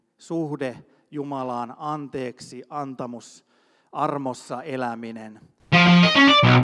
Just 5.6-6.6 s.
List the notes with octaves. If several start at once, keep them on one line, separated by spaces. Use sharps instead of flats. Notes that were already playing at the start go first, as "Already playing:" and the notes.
F3
F3
D#5
C#4
D5
B1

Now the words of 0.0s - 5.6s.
Suhde Jumalaan, anteeksi, antamus, armossa eläminen.